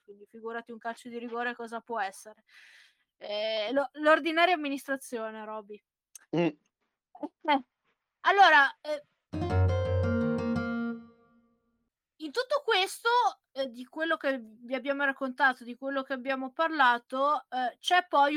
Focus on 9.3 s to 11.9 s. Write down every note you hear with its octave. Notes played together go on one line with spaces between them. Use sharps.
F#2 D#4
F4
F#2 F#4
F#2 C5
F#2
A#3
D#3
A#3
A#3